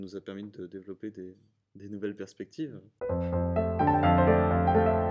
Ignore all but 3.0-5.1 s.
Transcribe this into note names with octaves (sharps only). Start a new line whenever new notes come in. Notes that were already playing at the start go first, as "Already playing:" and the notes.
B4
F2 C5
F2 C5
A3 E5
D3 G5
A5
G5
F2 F5
C5
A3 D5
F2 F5
G5
A3 F5
E5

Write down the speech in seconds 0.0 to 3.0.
nous a permis de développer des, des nouvelles perspectives.